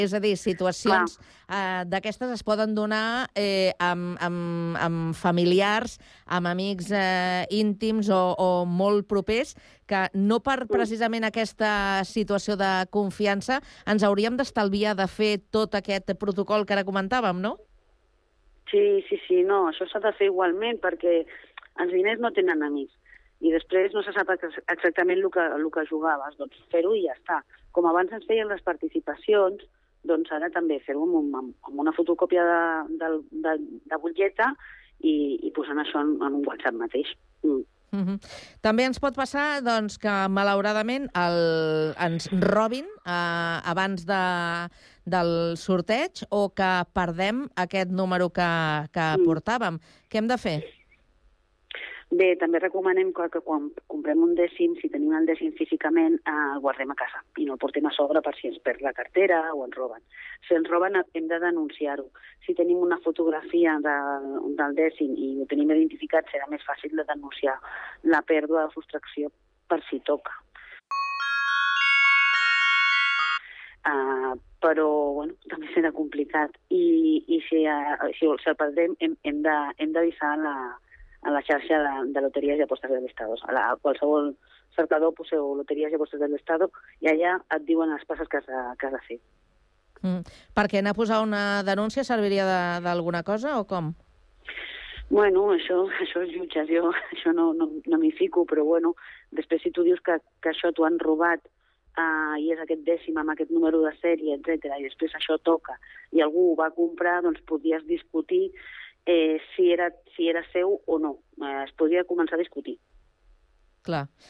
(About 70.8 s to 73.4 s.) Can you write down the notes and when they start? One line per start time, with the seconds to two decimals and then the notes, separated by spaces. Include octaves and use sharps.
70.91 C#6
71.20 F6 G#6
71.48 F#6
71.76 C#7 F7
72.04 C#6
72.33 F6 A#6 F7
72.62 F#6
72.90 B6 F7
73.19 D#6